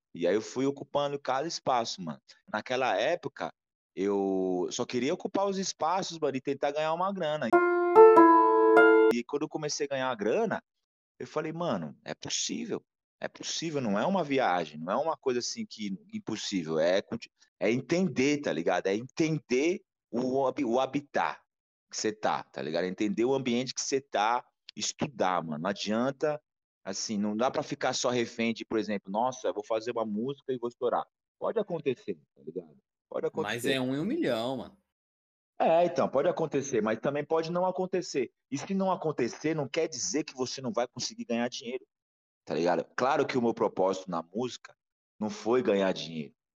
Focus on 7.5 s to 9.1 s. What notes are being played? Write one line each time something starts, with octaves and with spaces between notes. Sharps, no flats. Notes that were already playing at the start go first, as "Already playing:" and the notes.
F4
A4
E4
F5